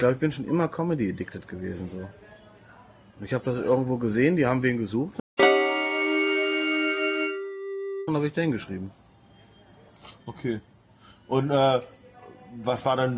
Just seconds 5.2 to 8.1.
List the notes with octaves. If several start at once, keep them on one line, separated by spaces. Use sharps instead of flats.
C#4 D#4 G4 F#5 F6 C#7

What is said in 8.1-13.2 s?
und habe ich den geschrieben. Okay. Und äh, was war dann